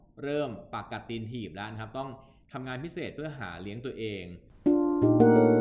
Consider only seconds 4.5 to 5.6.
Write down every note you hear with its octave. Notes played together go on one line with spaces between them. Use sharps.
D4 F4
A#2 D#4 G4
A3 A#3 G4 A#4 F#5
A4 C#5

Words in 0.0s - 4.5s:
เริ่มปากกัดตีนถีบแล้วนะครับ ต้องทำงานพิเศษเพื่อหาเลี้ยงตัวเอง